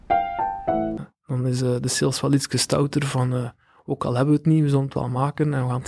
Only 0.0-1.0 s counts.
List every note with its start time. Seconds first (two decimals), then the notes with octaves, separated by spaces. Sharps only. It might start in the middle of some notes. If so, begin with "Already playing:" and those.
0.10 F5 G5
0.39 G5 A5
0.67 A2 E3 E5 F#5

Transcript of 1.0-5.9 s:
dan is de sales wel iets stouter van ook al hebben we het niet, we zullen het wel maken en we gaan het